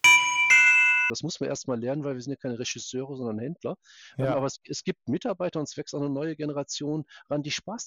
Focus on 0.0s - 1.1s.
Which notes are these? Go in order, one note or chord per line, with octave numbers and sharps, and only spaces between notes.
B5 D7 F#7
F#6 C7 E7